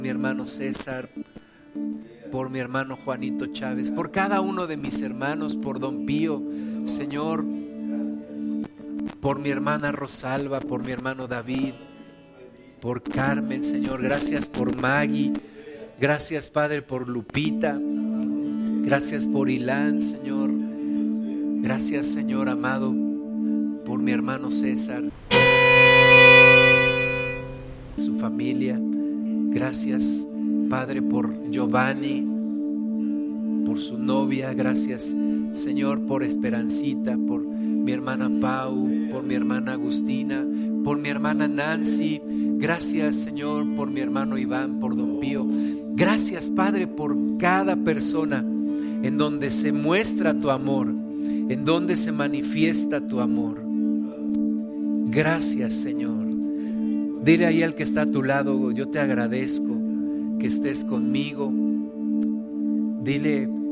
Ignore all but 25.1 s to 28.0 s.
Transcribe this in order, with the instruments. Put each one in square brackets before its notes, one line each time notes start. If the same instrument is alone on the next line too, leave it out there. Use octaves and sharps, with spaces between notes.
[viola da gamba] C3 B4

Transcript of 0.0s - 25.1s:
mi hermano César, por mi hermano Juanito Chávez, por cada uno de mis hermanos, por don Pío, Señor, por mi hermana Rosalba, por mi hermano David, por Carmen, Señor, gracias por Maggie, gracias Padre por Lupita, gracias por Ilán, Señor, gracias Señor amado por mi hermano César,